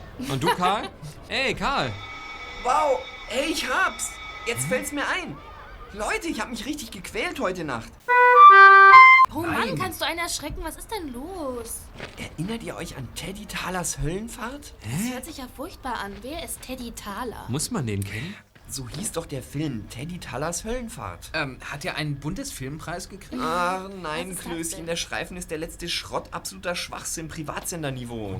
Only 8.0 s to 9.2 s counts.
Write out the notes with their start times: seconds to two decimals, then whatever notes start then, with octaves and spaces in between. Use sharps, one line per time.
8.09 B4
8.35 D6
8.51 G4
8.69 G4
8.92 C6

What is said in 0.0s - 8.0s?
Und du, Karl? Ey, Karl! Wow, ey, ich hab's. Jetzt fällt's mir ein. Leute, ich hab mich richtig gequält heute Nacht.